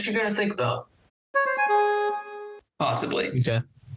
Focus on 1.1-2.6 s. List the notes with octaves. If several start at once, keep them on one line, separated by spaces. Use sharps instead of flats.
C#5
C5
G#5
G#4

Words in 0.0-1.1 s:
that you're going to think about,